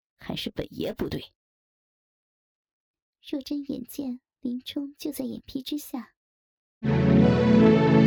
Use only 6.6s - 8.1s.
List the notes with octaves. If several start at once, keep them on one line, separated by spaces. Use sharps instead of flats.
E2 C#3 F#3 A3
E2 B2 F#3 A3 B4
F#2 C#3 E3 A3 A4